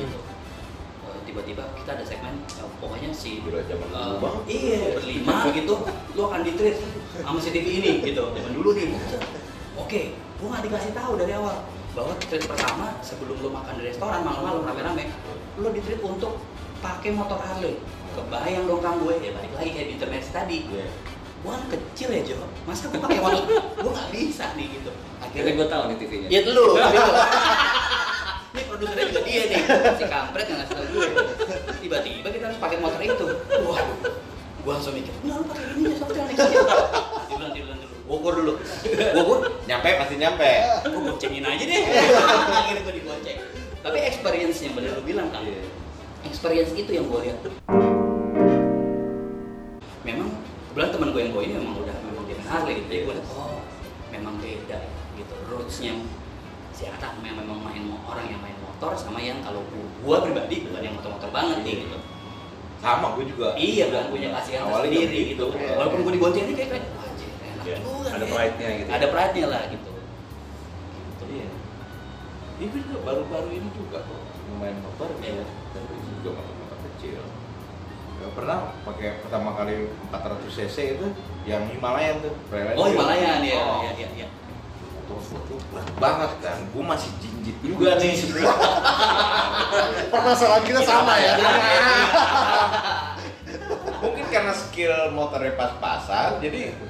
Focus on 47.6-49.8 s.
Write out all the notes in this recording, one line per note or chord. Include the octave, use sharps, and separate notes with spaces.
G#2 G3 A#3
C3 G3 A#3 D#4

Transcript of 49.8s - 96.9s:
memang kebetulan teman gue yang bawa ini memang udah memang dia main Harley gitu jadi gue lihat oh memang beda ya gitu rootsnya si Atta memang memang main orang yang main motor sama yang kalau gue pribadi bukan yang motor-motor banget nih gitu Sama gue juga. iya kan punya kasihan Awalnya tersendiri gitu. gitu Iya. walaupun gue dibonceng ini kayak enak Iya, juga ada nih." pride-nya gitu. ada pride-nya lah gitu Iya. Ini juga baru-baru ini juga kok main motor ya. Tapi itu juga motor-motor kecil. Ya, pernah pakai pertama kali 400 cc itu yang Himalayan tuh. Preland oh. Himalayan ya Oh. ya ya ya berat banget kan. Gue masih jinjit juga nih. Permasalahan kita sama ya. Mungkin karena skill motornya pas-pasan, jadi